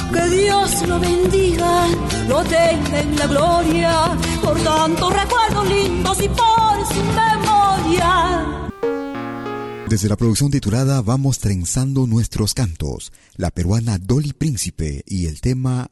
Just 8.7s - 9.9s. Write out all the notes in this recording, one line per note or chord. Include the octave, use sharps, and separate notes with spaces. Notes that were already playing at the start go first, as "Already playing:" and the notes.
Already playing: G4
C#4 A#4
A#2
G#4